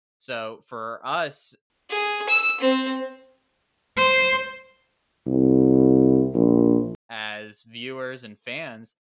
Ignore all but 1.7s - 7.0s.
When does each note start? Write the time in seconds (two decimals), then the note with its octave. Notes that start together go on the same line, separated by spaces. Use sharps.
1.90 G#4
2.29 E6
2.60 C4
3.97 C5
5.27 C2
6.35 A#1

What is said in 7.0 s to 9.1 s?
as viewers and fans,